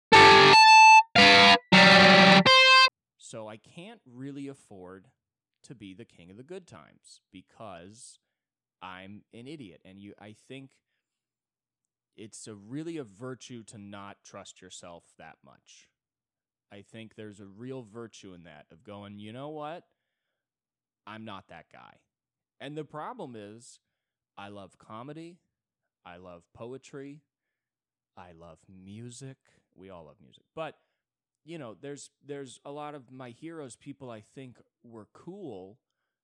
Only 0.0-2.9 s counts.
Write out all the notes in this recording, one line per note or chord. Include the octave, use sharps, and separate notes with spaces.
G4 A4
A5
B4 F5
F#3 G3
C5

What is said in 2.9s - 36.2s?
So I can't really afford to be the king of the good times because I'm an idiot. And you I think it's a really a virtue to not trust yourself that much. I think there's a real virtue in that of going, you know what? I'm not that guy. And the problem is, I love comedy, I love poetry, I love music. We all love music. But you know, there's there's a lot of my heroes people I think were cool